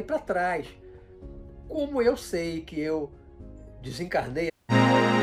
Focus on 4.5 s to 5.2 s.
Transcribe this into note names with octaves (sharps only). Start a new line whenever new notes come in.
A#2 G#3 C4 A#5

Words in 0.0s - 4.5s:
para trás. Como eu sei que eu desencarnei